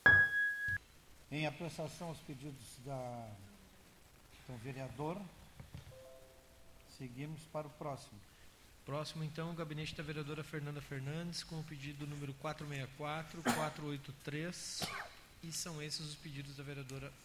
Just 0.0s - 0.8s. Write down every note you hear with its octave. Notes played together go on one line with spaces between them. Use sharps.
G#6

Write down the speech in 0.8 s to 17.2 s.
em apreciação aos pedidos da, do vereador, seguimos para o próximo. Próximo, então, o gabinete da vereadora Fernanda Fernandes, com o pedido número 464, 483, e são esses os pedidos da vereadora